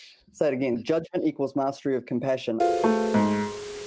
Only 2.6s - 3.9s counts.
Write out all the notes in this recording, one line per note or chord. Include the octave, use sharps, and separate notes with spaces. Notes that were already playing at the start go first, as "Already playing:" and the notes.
Already playing: F4 F#4 G#4 A4 B4 C5
A3 F#4
G#2 G#4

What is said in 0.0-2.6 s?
Say it again. Judgment equals mastery of compassion.